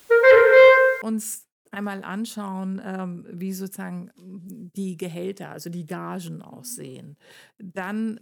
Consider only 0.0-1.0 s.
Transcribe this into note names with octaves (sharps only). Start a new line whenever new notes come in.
A#4
C5
A4
A#4
C5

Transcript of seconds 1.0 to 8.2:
uns einmal anschauen, ähm, wie sozusagen die Gehälter, also die Gagen aussehen, dann